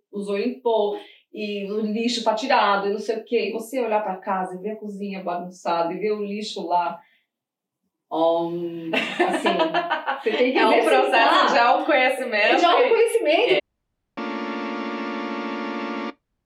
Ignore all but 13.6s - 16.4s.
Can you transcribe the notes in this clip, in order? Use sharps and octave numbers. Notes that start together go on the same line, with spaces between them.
A3 A#3 C#4 D4 F4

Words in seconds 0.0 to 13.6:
usou e limpou, e o lixo tá tirado, e não sei o quê. E você olhar para casa e ver a cozinha bagunçada, e ver o lixo lá Um, assim, você tem que É um processo de autoconhecimento. De autoconhecimento é.